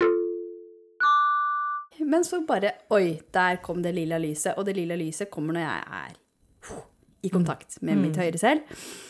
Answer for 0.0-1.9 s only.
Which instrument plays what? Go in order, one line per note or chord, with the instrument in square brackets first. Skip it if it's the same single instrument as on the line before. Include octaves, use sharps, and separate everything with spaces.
[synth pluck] F4 A4
[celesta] D6 F#6